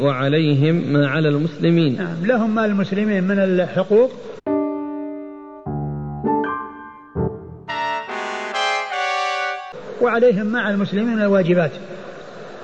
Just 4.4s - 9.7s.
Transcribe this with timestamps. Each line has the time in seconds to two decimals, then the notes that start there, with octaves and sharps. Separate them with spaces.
4.46 D4 G4 D#5
5.66 D2
6.24 A3 D4 A4 A5
6.44 C6 D6 G6
7.15 E1 C2 A4
7.69 A3 D4 E5 A#5
8.08 G#3 A3 B3 F#4 G4
8.53 G#4 C5 D5 E5 G5 C6
8.91 G4 C#5 D5 F#5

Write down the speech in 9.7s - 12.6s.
وعليهم ما على المسلمين من الواجبات.